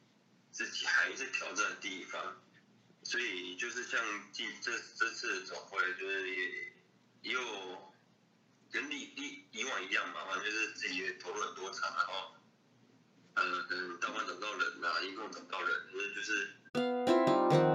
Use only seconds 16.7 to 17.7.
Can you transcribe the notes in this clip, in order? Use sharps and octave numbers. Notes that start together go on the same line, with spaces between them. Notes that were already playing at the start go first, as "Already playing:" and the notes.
B3 F5
C4 E4 F4 E5
G3 D#4 F4
D#3 F3 C4 F#5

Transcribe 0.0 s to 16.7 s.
自己还是挑战的地方，所以就是像进这这次的总会，就是也又跟以以以往一样嘛，反正就是自己也投入很多场，然后呃，嗯，到晚找到人呐，一共找到人，就是